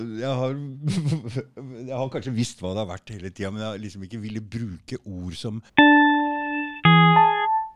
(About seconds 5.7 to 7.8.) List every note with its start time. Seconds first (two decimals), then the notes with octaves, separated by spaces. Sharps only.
5.78 D4 A5
6.85 E3 G#4
7.16 A5